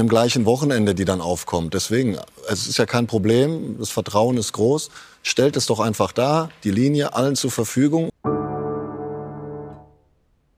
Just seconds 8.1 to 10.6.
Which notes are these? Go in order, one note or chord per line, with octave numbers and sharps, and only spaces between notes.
D2 G#2 D3 D6